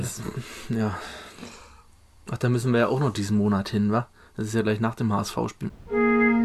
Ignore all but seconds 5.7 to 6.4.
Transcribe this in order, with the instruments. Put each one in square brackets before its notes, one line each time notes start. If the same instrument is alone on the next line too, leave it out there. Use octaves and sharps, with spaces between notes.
[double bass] A#3 [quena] G#4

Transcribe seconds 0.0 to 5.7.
Das, ja. Ach, da müssen wir ja auch noch diesen Monat hin, wa? Das ist ja gleich nach dem HSV-Spiel,